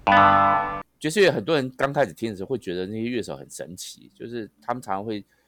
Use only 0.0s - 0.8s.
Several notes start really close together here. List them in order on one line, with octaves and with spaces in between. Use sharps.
G2 B3 D3